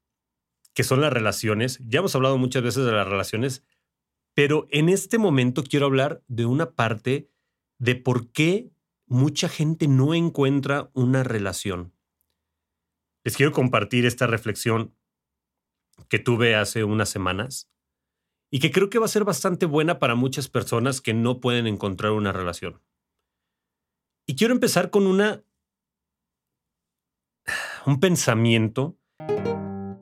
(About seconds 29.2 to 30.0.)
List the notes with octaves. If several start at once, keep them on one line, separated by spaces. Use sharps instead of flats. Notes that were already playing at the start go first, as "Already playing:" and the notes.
Already playing: D#3
G#4
G2
A#4